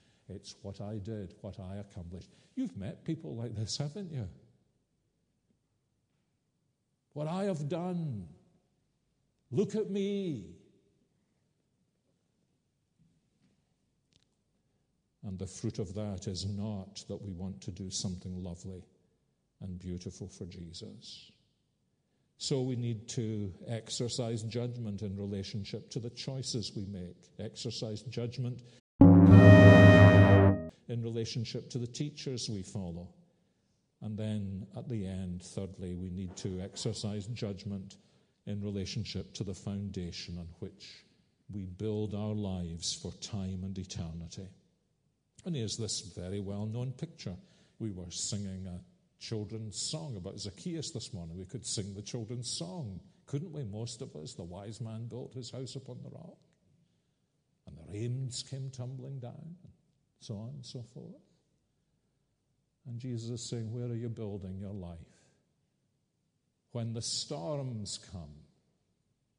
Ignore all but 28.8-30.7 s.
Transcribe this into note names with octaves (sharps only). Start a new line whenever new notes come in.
G2 F3 C#4
E2 G#2 D#5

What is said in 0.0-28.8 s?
It's what I did, what I accomplished. You've met people like this, haven't you? What I have done, Look at me. And the fruit of that is not that we want to do something lovely and beautiful for Jesus. So we need to exercise judgment in relationship to the choices we make, exercise judgment